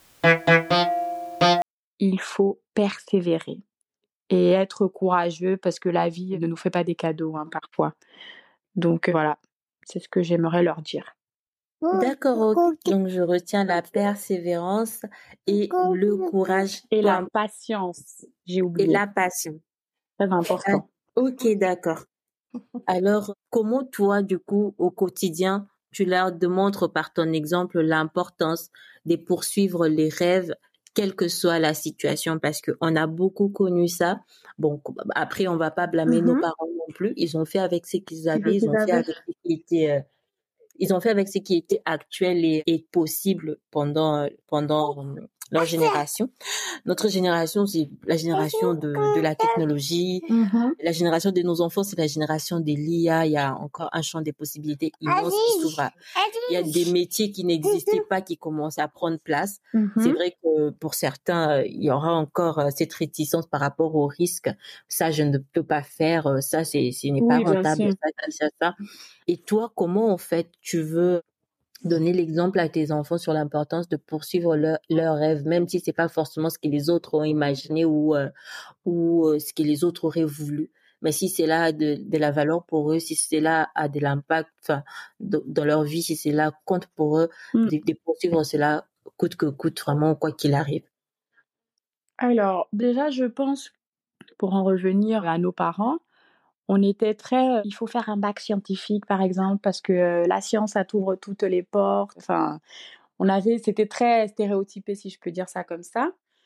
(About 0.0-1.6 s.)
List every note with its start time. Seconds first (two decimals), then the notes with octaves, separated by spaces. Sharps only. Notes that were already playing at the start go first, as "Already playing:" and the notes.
0.24 E3
0.47 E3
0.70 F3
1.41 F3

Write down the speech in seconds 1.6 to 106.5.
il faut persévérer et être courageux parce que la vie ne nous fait pas des cadeaux hein, parfois. Donc voilà, c'est ce que j'aimerais leur dire. D'accord, donc je retiens la persévérance et le courage. Et la patience, j'ai oublié. Et la passion. Très important. Ah, ok, d'accord. Alors, comment toi, du coup, au quotidien, tu leur démontres par ton exemple l'importance de poursuivre les rêves, quelle que soit la situation, parce que on a beaucoup connu ça. Bon, après, on va pas blâmer nos mm-hmm. parents non plus. Ils ont fait avec ce qu'ils avaient, ils ont fait avec ce qui était euh, ils ont fait avec ce qui était actuel et, possible pendant pendant leur génération. Notre génération, c'est la génération de, de la technologie. Mm-hmm. La génération de nos enfants, c'est la génération de l'IA. Il y a encore un champ des possibilités immense qui s'ouvre. Il y a des métiers qui n'existaient pas qui commencent à prendre place. Mm-hmm. C'est vrai que pour certains, il y aura encore euh, cette réticence par rapport au risque. Ça, je ne peux pas faire. Euh, ça, c'est, ce n'est pas rentable. Ça, ça, ça. Et toi, comment en fait tu veux donner l'exemple à tes enfants sur l'importance de poursuivre leurs leur rêves, même si c'est pas forcément ce que les autres ont imaginé ou euh, ou euh, ce que les autres auraient voulu. Mais si c'est là de, de la valeur pour eux, si c'est là a de l'impact, dans leur vie, si c'est là compte pour eux, mm. de, de, poursuivre cela coûte que coûte, vraiment quoi qu'il arrive. Alors déjà, je pense, pour en revenir à nos parents, on était très, il faut faire un bac scientifique par exemple parce que euh, la science ça t'ouvre toutes les portes. Enfin, on avait, c'était très stéréotypé si je peux dire ça comme ça.